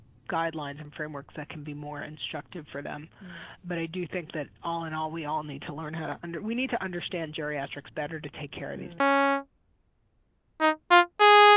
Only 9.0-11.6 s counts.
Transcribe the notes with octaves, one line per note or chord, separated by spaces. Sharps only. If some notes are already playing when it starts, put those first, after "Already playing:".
Already playing: C#4
D#4
F4
G#4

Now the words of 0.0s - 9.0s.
guidelines and frameworks that can be more instructive for them. Mm. But I do think that all in all, we all need to learn how to under we need to understand geriatrics better to take care of these mm.